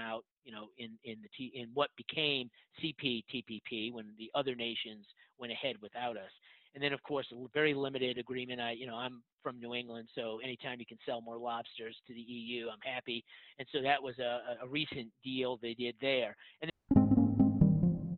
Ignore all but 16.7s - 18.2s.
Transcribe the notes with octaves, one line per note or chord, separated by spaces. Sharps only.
C#4
G#2 G#3 C4
C4
A#3 C#4
G#3 C4
D#3 G3
F3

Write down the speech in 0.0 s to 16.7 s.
out, you know, in, in the T, in what became CPTPP when the other nations went ahead without us. And then, of course, a very limited agreement. I, you know, I'm from New England, so anytime you can sell more lobsters to the EU, I'm happy. And so that was a, a recent deal they did there. And